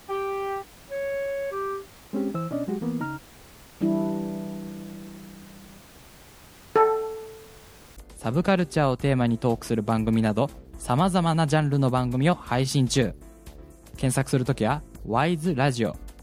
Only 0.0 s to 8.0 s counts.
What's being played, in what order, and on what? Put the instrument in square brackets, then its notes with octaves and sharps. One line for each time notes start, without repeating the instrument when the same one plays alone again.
[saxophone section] G4
[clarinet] C#5
G4
[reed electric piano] G#3 C4 C#4 G4
E3 C5 E6
B2 C#4 D4 D5 D#5
F#3 G#3 F#4 G4
E3 A#3 B3
C#3 D#4 A#5 F6
[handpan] E3 G3 D4 E4
[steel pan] A4